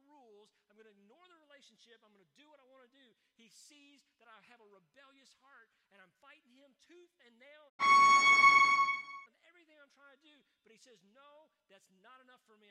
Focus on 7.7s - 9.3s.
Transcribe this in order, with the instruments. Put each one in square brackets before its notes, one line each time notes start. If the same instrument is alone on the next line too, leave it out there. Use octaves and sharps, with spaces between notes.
[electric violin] C#6 C#7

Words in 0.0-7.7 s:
rules, I'm going to ignore the relationship, I'm going to do what I want to do. He sees that I have a rebellious heart and I'm fighting him tooth and nail